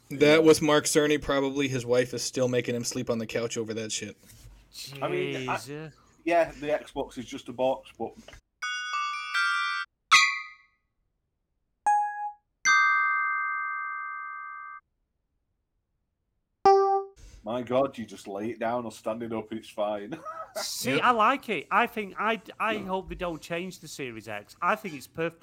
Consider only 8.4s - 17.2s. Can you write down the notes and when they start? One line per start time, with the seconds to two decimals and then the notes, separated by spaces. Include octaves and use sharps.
8.62 D#6 F#6 C#7
8.93 D6
9.13 D7
9.34 F6 G6 B6 D7
10.12 C#6 D#6 B6 C7 D7
11.86 G#5
12.65 D6 D#6 G6 C7
16.65 G4